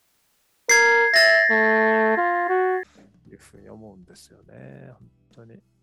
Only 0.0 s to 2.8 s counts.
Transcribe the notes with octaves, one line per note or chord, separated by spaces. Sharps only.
A#4 G#6 C7
E5 A6 A#6
A3
F4
F#4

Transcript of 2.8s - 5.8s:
いうふうに思うんですよね、本当に。